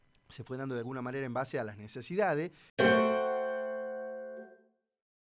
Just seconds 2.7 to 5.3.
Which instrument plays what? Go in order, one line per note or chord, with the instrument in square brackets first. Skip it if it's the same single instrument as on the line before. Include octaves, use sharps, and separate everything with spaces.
[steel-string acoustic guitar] A3 F#4 C5 F#5 G5